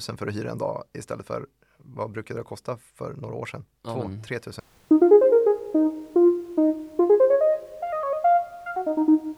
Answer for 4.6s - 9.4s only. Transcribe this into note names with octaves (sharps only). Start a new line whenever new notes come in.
D#4
F4
G#4
C5
A#4
G#4
D#4
F4
D#4
F4
G#4
C5
C#5
D#5
F5
D#5
C#5
D#5
F5
F5
F#4
D#4
D#4
D#4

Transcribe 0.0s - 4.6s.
för att hyra en dag istället för vad brukade det kosta för några år sedan? 2-3